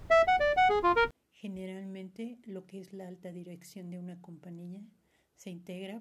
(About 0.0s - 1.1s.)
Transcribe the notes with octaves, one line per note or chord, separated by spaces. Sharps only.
E5
F#5
D5
F#5
G#4
F4
A#4